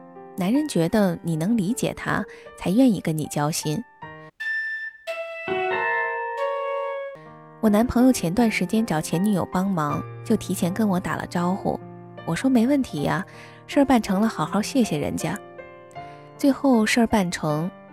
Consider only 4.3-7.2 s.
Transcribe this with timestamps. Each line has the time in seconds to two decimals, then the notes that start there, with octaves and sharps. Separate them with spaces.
4.40 A6
5.07 E5
5.48 F#4
5.71 A#4 C5 A5
6.37 C#5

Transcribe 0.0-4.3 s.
男人觉得你能理解他，才愿意跟你交心。